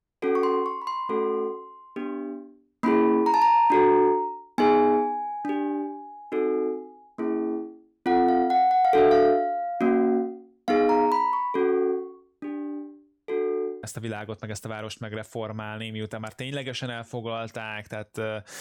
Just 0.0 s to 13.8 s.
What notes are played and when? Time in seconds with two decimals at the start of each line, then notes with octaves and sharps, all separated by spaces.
0.22 C#4 F#4 A4
0.35 C#6
0.43 C6
0.66 C#6
0.82 B5
0.87 C6
1.09 A3 C#4 F#4 A4
1.96 B3 D4 G4
2.83 A#3 C#4 E4 G#4 B5
3.26 A#5
3.34 A5
3.42 A#5
3.70 D4 F#4 A4
4.58 B3 D#4 G#4 G#5
5.45 D4 G4
6.32 C4 D#4 F#4 A4
7.18 A#3 C#4 E4 G#4
8.06 C4 F4 A4 F#5
8.29 F5
8.50 F#5
8.71 F#5
8.85 F5
8.93 D4 F#4 A4 E5
9.11 F5
9.81 A#3 C#4 F#4
10.68 B3 D#4 G#4 F5
10.89 A#5
11.12 B5
11.33 C#6
11.54 C#4 F#4 A4
12.42 D4 G4
13.28 D4 F#4 A4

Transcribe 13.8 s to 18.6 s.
ezt a világot, meg ezt a várost megreformálni, miután már ténylegesen elfoglalták, tehát